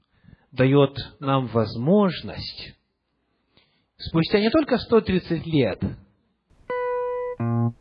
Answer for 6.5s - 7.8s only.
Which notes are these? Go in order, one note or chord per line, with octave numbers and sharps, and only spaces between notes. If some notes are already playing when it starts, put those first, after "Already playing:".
B4
A#2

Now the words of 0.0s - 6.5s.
дает нам возможность спустя не только 130 лет,